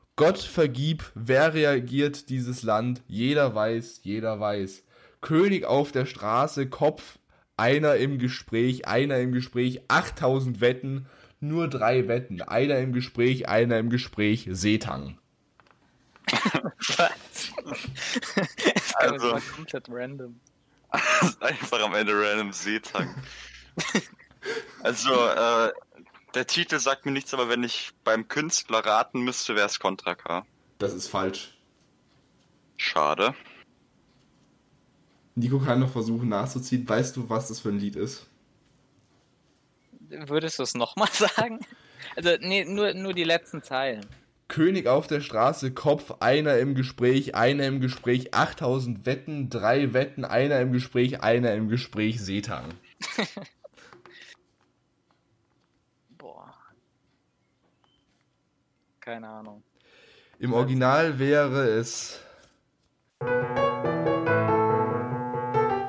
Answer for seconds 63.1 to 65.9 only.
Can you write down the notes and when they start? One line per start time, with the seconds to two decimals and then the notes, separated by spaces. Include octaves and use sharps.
63.21 B2
63.27 B4
63.42 B2
63.56 C#5
63.63 B2
63.84 E3 D5
64.06 E3 C#5
64.26 A2 B4
64.48 A2 A4
64.70 B2
64.91 B2
65.12 B2
65.34 B2
65.54 B2 A4
65.69 G4